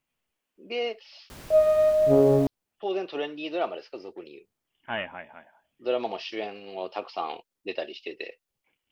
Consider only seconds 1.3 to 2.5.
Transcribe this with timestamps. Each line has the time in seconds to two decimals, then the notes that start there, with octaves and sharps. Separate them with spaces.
1.52 D#5
2.08 C#3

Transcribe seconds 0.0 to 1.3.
で、